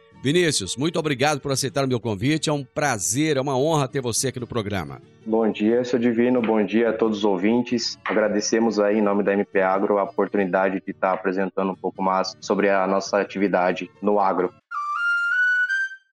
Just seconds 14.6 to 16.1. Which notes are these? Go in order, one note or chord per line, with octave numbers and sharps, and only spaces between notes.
F6
D6
F6
F#6
G6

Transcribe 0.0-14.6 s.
Vinícius, muito obrigado por aceitar o meu convite. É um prazer, é uma honra ter você aqui no programa. Bom dia, seu Divino. Bom dia a todos os ouvintes. Agradecemos aí, em nome da MP Agro, a oportunidade de estar apresentando um pouco mais sobre a nossa atividade no agro.